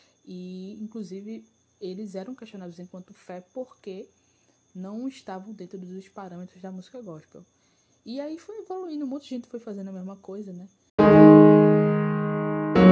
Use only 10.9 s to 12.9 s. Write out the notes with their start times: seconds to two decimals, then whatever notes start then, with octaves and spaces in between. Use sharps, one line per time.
10.99 D#3 G#3 D#4 G#4
12.75 F#3 A#3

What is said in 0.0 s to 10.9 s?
e, inclusive, eles eram questionados enquanto fé porque não estavam dentro dos parâmetros da música gospel. E aí foi evoluindo, um monte de gente foi fazendo a mesma coisa, né?